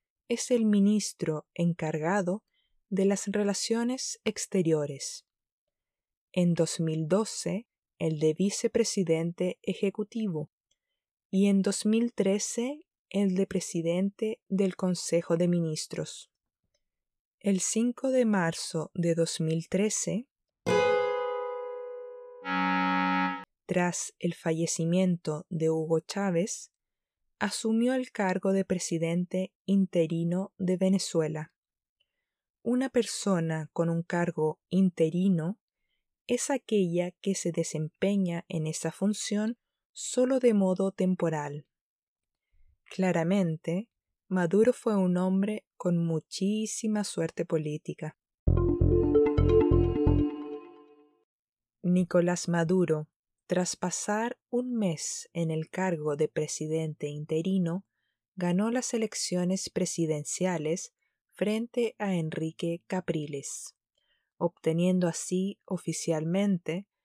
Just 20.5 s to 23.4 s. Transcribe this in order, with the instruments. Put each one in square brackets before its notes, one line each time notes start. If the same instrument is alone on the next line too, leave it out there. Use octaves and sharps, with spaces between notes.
[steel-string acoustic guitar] G#4 B4 C5
[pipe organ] F#3 C#4